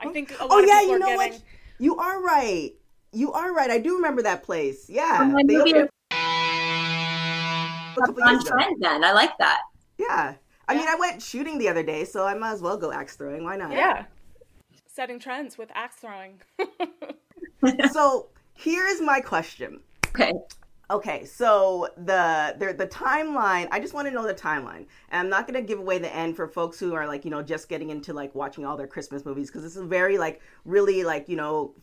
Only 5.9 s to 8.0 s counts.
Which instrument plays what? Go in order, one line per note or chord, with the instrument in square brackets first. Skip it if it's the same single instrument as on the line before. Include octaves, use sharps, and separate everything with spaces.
[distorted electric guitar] E3 B4